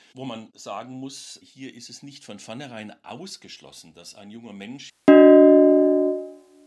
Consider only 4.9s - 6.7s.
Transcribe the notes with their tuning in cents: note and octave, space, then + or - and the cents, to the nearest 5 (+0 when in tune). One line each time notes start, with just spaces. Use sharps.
D4 -15 F#4 +0 D#5 +0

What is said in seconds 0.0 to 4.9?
wo man sagen muss, hier ist es nicht von vornherein ausgeschlossen, dass ein junger Mensch